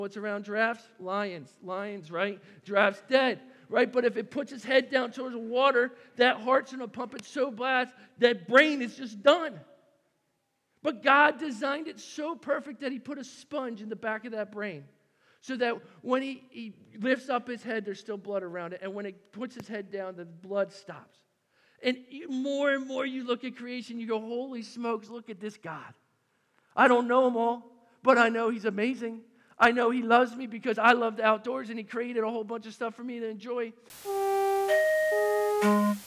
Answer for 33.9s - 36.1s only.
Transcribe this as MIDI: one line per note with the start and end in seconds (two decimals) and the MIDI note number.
34.07 34.83 67
34.69 35.48 75
35.12 35.80 68
35.62 35.90 56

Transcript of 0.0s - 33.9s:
what's around giraffes? Lions. Lions, right? Giraffe's dead, right? But if it puts its head down towards the water, that heart's going to pump it so fast that brain is just done. But God designed it so perfect that He put a sponge in the back of that brain. So that when he, he lifts up his head, there's still blood around it. And when it puts his head down, the blood stops. And more and more you look at creation, you go, Holy smokes, look at this God. I don't know him all but I know He's amazing. I know He loves me because I love the outdoors and He created a whole bunch of stuff for me to enjoy.